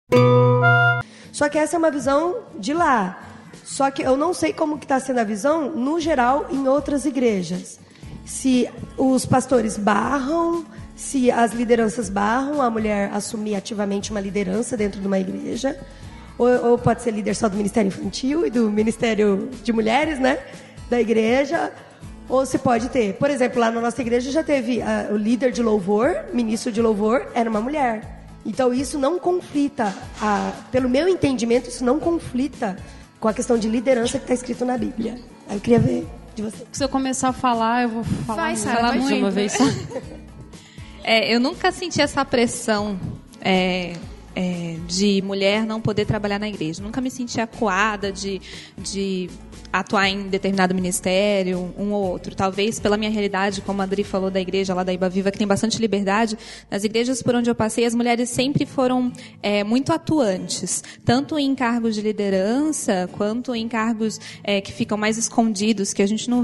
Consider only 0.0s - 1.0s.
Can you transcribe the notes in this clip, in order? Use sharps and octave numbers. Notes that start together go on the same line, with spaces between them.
B2 B3 D6
F5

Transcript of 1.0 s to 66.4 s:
Só que essa é uma visão de lá. Só que eu não sei como que está sendo a visão, no geral, em outras igrejas. Se os pastores barram, se as lideranças barram a mulher assumir ativamente uma liderança dentro de uma igreja, ou, ou pode ser líder só do Ministério Infantil e do Ministério de Mulheres, né? Da igreja, ou se pode ter. Por exemplo, lá na nossa igreja já teve uh, o líder de louvor, ministro de louvor, era uma mulher. Então isso não conflita, uh, pelo meu entendimento, isso não conflita com a questão de liderança que está escrito na Bíblia. Aí eu queria ver de você. Se eu começar a falar, eu vou falar, vai, Sarah, falar vai muito. uma vez é, eu nunca senti essa pressão é, é, de mulher não poder trabalhar na igreja. Nunca me senti acuada de, de atuar em determinado ministério, um ou outro. Talvez pela minha realidade, como a Adri falou da igreja lá da Iba Viva, que tem bastante liberdade, nas igrejas por onde eu passei, as mulheres sempre foram é, muito atuantes, tanto em cargos de liderança, quanto em cargos é, que ficam mais escondidos, que a gente não